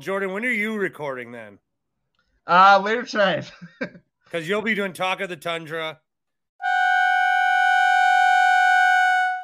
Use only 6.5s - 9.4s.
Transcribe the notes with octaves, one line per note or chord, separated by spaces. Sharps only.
F#5 G5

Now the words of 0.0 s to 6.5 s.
Jordan, when are you recording then? Uh later tonight. Because you'll be doing Talk of the Tundra,